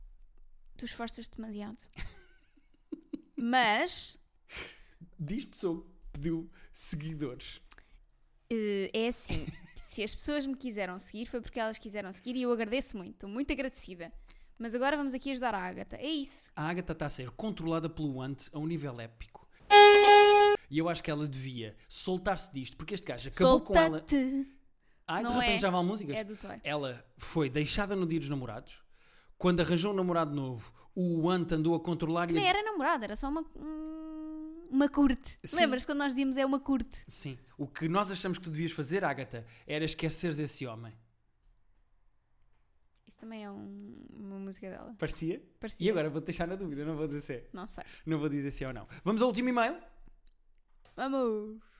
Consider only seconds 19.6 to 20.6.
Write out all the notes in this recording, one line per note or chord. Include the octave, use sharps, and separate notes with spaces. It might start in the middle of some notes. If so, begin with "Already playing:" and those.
G#4
G#4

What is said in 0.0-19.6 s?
Tu esforças-te demasiado. Mas Diz pessoa que pediu seguidores. eh, é assim: se as pessoas me quiseram seguir, foi porque elas quiseram seguir e eu agradeço muito. Estou muito agradecida. Mas agora vamos aqui ajudar a Agatha. É isso. A Agatha está a ser controlada pelo Ant a um nível épico.